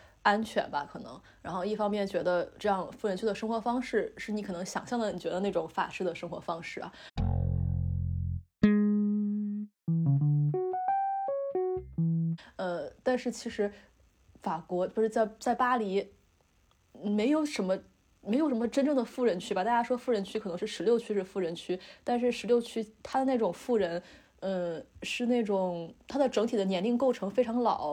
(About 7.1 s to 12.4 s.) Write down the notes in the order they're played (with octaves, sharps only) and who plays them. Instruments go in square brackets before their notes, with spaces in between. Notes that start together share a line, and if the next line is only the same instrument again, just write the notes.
[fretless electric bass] F1
G#3
[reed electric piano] E3
C#3
D3
F#4
F#5
G5
C#5
F#4
C2
E3